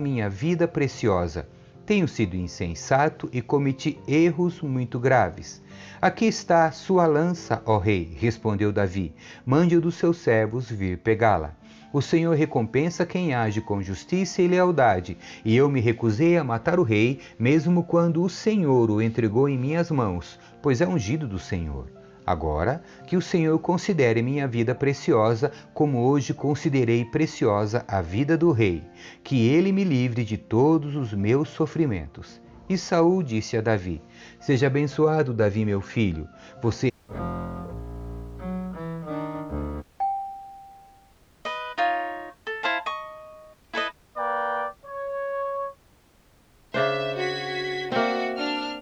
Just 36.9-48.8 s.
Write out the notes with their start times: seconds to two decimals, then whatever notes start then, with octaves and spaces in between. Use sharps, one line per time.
37.09 F1 F3
37.69 A#1
38.39 F#3
38.74 E3
39.05 D#3 D4
39.49 D2
40.00 G5
41.45 B4 D#5
41.78 D#4 F4 C#5
42.47 A4
42.63 E4 C5 F5 A5
42.86 D#5 C#6
43.73 E4 A4 B4 D#5
44.16 A#3 B4 D5 G5
44.85 C#5
46.74 C#3 D4 C5 E5
47.17 F#4 G#6 B6
47.92 A#3 C4 F#4 D5 E5
48.37 D4 F6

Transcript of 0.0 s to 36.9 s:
minha vida preciosa. Tenho sido insensato e cometi erros muito graves. Aqui está sua lança, ó rei, respondeu Davi. Mande-o dos seus servos vir pegá-la. O Senhor recompensa quem age com justiça e lealdade, e eu me recusei a matar o rei, mesmo quando o Senhor o entregou em minhas mãos, pois é ungido do Senhor. Agora, que o Senhor considere minha vida preciosa, como hoje considerei preciosa a vida do rei, que ele me livre de todos os meus sofrimentos. E Saul disse a Davi: Seja abençoado, Davi, meu filho. Você